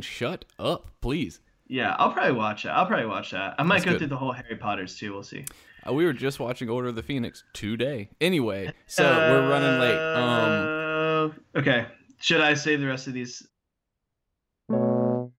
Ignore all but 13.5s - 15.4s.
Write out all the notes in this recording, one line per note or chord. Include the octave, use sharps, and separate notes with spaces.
B2 A3 C#5